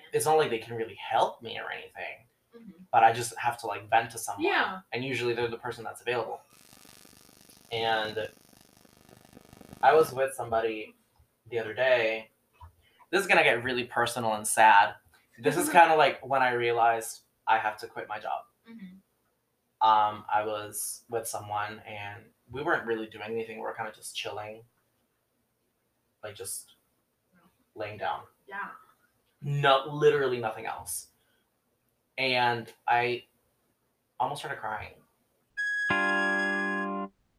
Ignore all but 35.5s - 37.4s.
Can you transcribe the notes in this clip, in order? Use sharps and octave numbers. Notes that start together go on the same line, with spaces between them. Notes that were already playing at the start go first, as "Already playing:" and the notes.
G#6
G3 D4 F4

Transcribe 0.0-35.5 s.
it's not like they can really help me or anything Mhm. but I just have to like vent to someone. Yeah. And usually they're the person that's available. And I was with somebody the other day. This is gonna get really personal and sad. This is kind of like when I realized I have to quit my job. Mhm. Um, I was with someone and we weren't really doing anything. We were kind of just chilling, like just laying down Yeah. no literally nothing else and i almost started crying